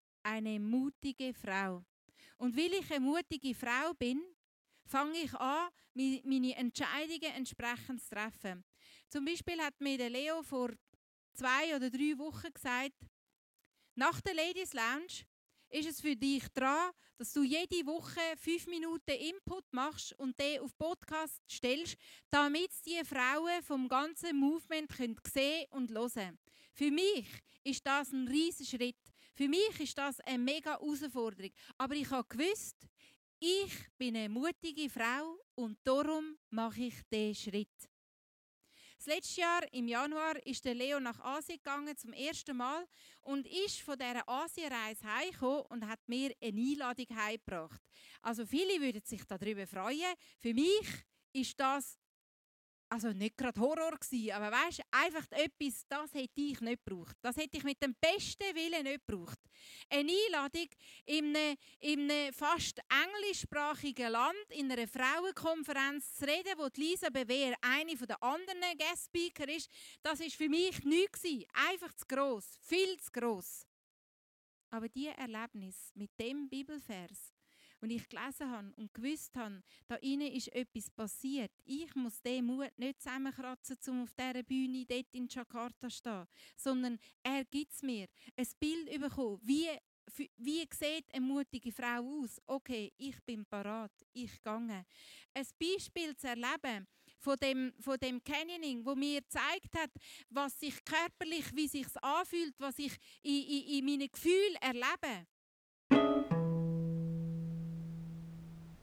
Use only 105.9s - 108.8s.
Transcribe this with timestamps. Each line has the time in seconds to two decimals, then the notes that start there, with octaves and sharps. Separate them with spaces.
105.91 C#4 D4 G#4 C#5 D#5 E5
106.31 E3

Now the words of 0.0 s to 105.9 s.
eine mutige Frau. Und weil ich eine mutige Frau bin, fange ich an, meine Entscheidungen entsprechend zu treffen. Zum Beispiel hat mir der Leo vor zwei oder drei Wochen gesagt, nach der Ladies Lounge ist es für dich dran, dass du jede Woche fünf Minuten Input machst und den auf Podcast stellst, damit die Frauen vom ganzen Movement können sehen und hören. Für mich ist das ein riesiger Schritt. Für mich ist das eine mega Herausforderung. Aber ich habe gewusst, ich bin eine mutige Frau und darum mache ich diesen Schritt. Das letzte Jahr im Januar ist der Leo nach Asien gegangen zum ersten Mal und ist von dieser Asienreise heimgekommen und hat mir eine Einladung heimgebracht. Also viele würden sich darüber freuen. Für mich ist das also nicht gerade Horror gewesen, aber weißt, einfach etwas, das hätte ich nicht gebraucht. Das hätte ich mit dem besten Willen nicht gebraucht. Eine Einladung in einem, in einem fast englischsprachigen Land, in einer Frauenkonferenz zu reden, wo Lisa Bewehr eine der anderen Guest-Speaker ist, das ist für mich nichts gewesen. Einfach zu gross, viel zu gross. Aber diese Erlebnis mit dem Bibelvers, und ich gelesen habe und gewusst habe, da innen ist etwas passiert. Ich muss den Mut nicht zusammenkratzen, um auf dieser Bühne dort in Jakarta zu stehen, sondern er gibt es mir. Ein Bild bekommen, wie wie sieht eine mutige Frau aus? Okay, ich bin parat, ich gehe. Ein Beispiel zu erleben von dem, von dem Canyoning, wo mir gezeigt hat, was sich körperlich, wie sich anfühlt, was ich in, in, in meinen Gefühlen erlebe.